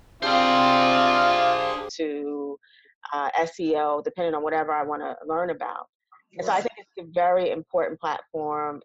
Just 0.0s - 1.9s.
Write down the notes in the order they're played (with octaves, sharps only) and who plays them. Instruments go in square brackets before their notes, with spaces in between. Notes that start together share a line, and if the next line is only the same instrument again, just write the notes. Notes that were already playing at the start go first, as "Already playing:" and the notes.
[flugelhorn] C4 [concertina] D4 G4 G#4 [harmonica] F4 [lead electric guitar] C5 D5